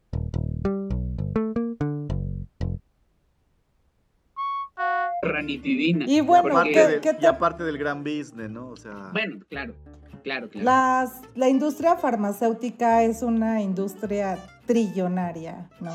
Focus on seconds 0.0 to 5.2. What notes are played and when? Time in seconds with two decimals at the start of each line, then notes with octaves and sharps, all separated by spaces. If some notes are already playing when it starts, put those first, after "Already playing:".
0.13 D#1
0.34 D#1
0.65 G3
0.91 B1
1.18 G1
1.36 A3
1.56 A#3
1.81 D3
2.10 F#1
2.61 F1
4.37 C#6
4.78 F#4 F5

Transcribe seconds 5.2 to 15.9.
ranitidina. Y bueno, Aparte ¿qué- del- qué Y te- aparte del gran business, ¿no? O sea, Bueno, claro, claro, claro. Las, la industria farmacéutica es una industria trillonaria, ¿no?